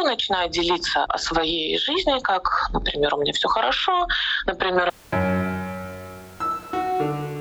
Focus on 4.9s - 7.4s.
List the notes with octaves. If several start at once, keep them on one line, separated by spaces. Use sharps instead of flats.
F#2
E6
F#4
D3